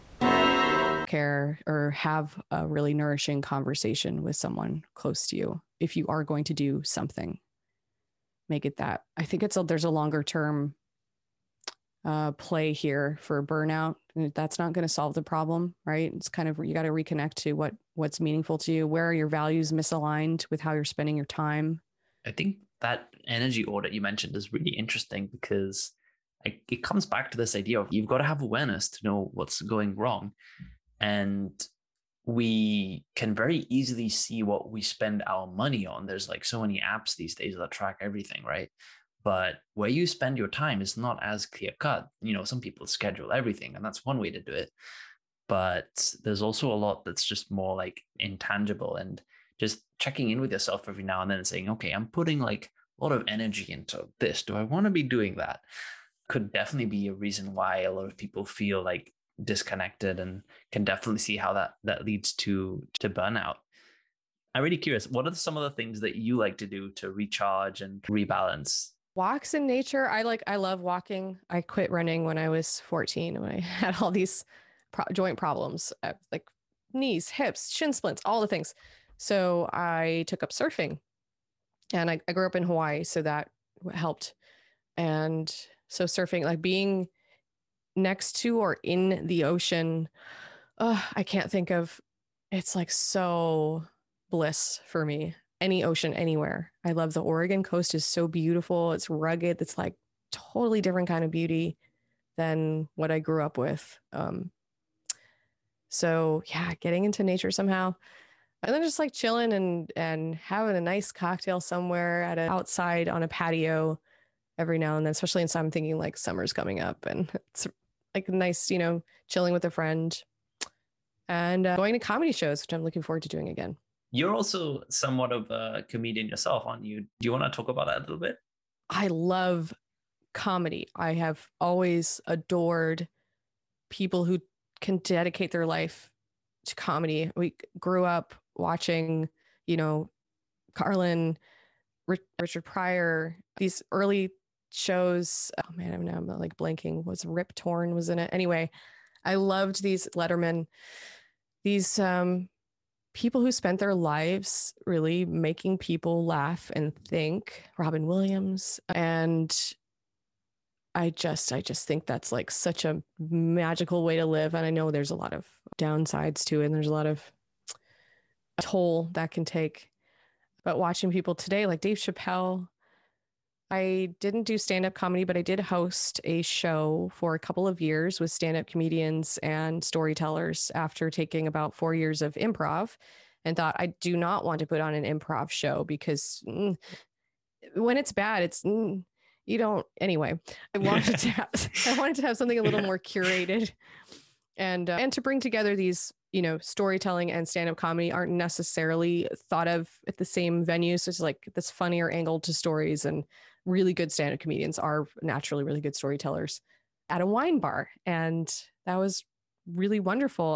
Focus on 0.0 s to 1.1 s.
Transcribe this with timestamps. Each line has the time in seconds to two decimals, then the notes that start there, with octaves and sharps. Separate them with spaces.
0.21 F#1 B3 F#4 C5 E5 A#5 B5 C#6
0.63 D#2